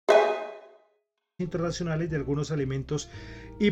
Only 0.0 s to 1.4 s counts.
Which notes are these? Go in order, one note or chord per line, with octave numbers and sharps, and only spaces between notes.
G#4 E5 G#5